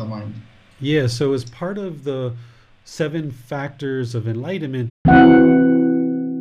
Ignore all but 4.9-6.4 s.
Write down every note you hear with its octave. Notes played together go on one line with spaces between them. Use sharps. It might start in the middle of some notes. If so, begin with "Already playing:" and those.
E3 C4 F#5